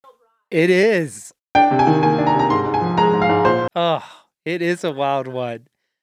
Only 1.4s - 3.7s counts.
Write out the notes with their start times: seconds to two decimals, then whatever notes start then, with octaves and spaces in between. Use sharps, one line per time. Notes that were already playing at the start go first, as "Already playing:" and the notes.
1.55 D4 G5
1.71 C3
1.79 G#5
1.87 D#3
2.03 A#3 G#5
2.18 D4
2.27 A#5
2.34 C3
2.39 A#5
2.50 G#2 C6
2.66 G#2
2.74 G#5
2.81 F3
2.97 G#3 A#5
3.14 G#2
3.22 F5
3.29 G#2
3.44 A#2 C5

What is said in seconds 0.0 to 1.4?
It is.